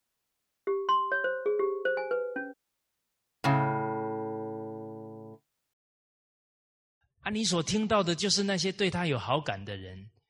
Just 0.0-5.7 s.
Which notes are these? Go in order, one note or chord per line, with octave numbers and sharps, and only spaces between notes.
G4
C6
C#5
C5
G#4
G4
C5
G#5
B4
C#4
A2 C#3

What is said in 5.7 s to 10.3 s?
啊，你所听到的就是那些对他有好感的人，